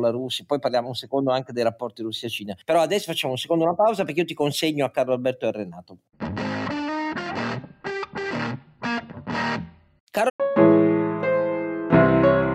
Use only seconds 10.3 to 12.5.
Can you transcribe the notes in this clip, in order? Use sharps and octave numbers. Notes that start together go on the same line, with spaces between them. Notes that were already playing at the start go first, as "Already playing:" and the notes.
C#5
A2 E3 G#3 C#5
C5
C2 C3 E3
C#5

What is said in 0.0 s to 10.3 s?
la Russia, poi parliamo un secondo anche dei rapporti Russia-Cina. Però adesso facciamo un secondo una pausa perché io ti consegno a Carlo Alberto e a Renato. Caro